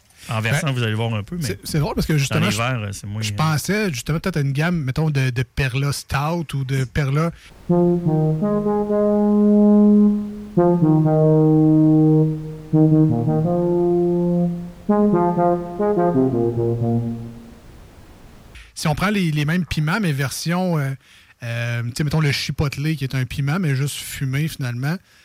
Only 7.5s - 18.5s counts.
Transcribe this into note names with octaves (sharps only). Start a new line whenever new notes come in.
F3
D#3
G#3
G#3
G#3
F3
D#3
D#3
D#3
D#3
A#2
D#3
F3
G#3
F3
F3
G#3
F3
C3
A#2
A#2
A#2